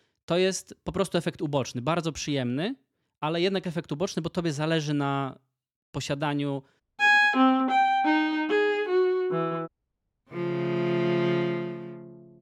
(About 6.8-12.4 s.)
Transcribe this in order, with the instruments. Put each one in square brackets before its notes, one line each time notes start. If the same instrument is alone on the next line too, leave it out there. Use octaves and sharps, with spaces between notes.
[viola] G#5
C4
G5
D#4
G#4
F#4
E3
[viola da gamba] C#3 F3 A3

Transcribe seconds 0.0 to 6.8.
to jest po prostu efekt uboczny, bardzo przyjemny, ale jednak efekt uboczny, bo tobie zależy na posiadaniu